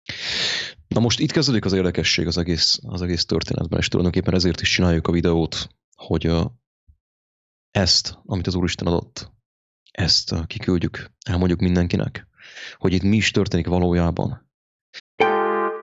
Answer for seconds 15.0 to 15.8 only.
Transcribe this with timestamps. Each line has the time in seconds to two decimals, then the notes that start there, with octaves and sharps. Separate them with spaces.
15.20 G#3 F4 G4 A4 G5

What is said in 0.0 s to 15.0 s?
Na most itt kezdődik az érdekesség az egész, az egész történetben, és tulajdonképpen ezért is csináljuk a videót, hogy ezt, amit az Úristen adott, ezt kiküldjük, elmondjuk mindenkinek, hogy itt mi is történik valójában,